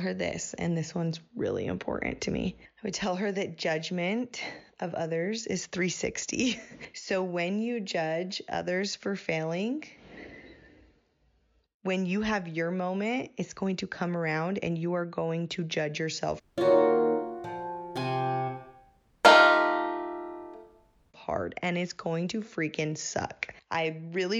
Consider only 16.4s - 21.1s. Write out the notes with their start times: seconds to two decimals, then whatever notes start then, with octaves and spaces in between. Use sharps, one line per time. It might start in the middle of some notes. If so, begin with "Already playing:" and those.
16.58 D#3 A#3 F4 F#4 C#5
17.44 F3
17.96 C3 C4 G#5
19.25 A3 D#4 F4 G4 F5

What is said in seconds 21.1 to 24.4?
hard and it's going to freaking suck. I really